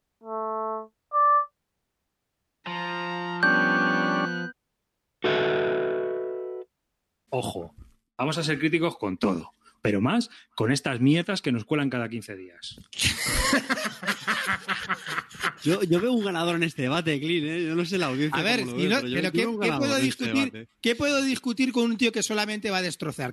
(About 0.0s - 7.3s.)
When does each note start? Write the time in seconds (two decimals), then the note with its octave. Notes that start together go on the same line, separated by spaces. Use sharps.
0.23 A3
1.13 D5
2.67 F3 A#5
3.43 G3 B3 C#4 D4 F#6 G6
5.24 F#4 A4 B4 D#5 E5